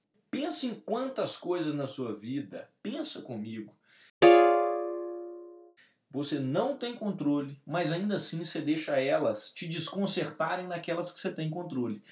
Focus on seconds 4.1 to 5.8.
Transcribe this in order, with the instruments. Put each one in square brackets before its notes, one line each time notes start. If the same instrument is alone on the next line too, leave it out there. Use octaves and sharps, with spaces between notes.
[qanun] F4 G#4 C#5 D5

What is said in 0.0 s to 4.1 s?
Pensa em quantas coisas na sua vida, pensa comigo,